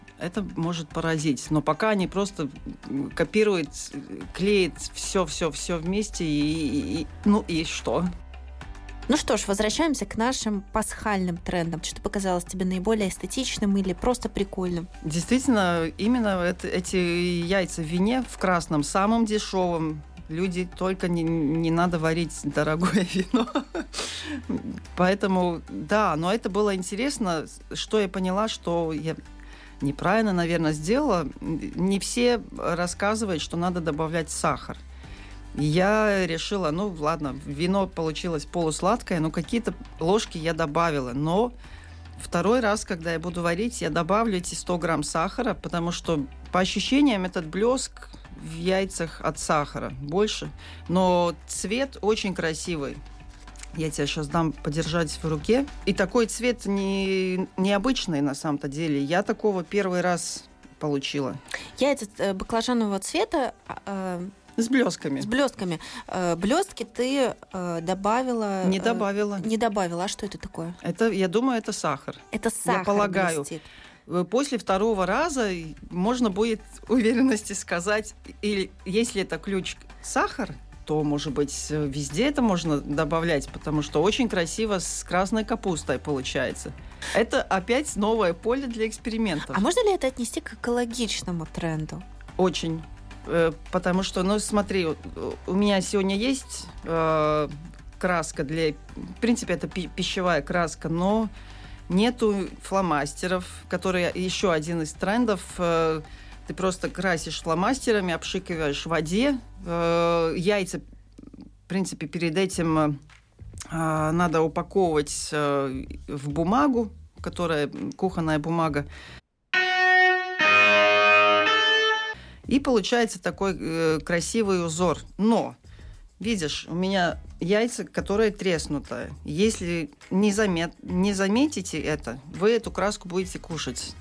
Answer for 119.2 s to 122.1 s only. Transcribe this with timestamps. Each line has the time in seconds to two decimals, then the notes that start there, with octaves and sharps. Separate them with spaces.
119.55 F#4
120.41 D#4 G#4
121.47 A4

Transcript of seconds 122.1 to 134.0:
И получается такой красивый узор. Но Видишь, у меня яйца, которые треснутые. Если не, замет, не заметите это, вы эту краску будете кушать.